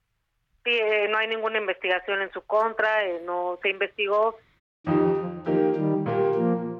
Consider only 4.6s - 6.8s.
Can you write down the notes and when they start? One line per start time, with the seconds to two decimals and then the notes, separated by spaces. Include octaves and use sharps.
4.87 F2 D#3 F3 D#4 G4
5.17 F3
5.46 D#3 F3 A#3 D#4 G4
5.76 D#3 G3
6.06 A#2 A#3 G4
6.35 F3 A#3